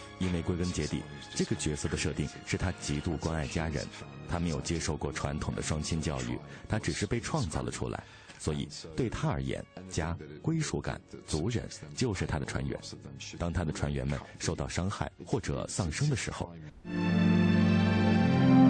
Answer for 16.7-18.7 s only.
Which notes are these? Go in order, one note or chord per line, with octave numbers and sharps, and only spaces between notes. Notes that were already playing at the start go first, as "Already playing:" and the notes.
G2 F3 A3 A5
G5
F2 C3 G3 C4 G5